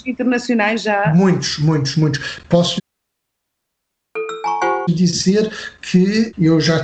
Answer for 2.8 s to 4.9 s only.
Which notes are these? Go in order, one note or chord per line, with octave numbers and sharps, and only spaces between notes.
A4
E6
G#5 A#5 C#6
F4 G4 C5 F#5 G#5 C#6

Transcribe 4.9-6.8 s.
lhe dizer que eu já